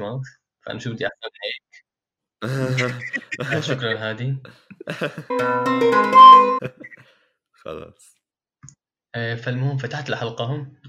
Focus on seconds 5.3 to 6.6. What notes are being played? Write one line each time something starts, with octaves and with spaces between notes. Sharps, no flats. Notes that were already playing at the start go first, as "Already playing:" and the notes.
Already playing: C4 B4
B2
C4
A#4
G#3 B4
B4
C5
C4
B4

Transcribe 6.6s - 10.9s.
خلاص. آه، فالمهم فتحت الحلقة.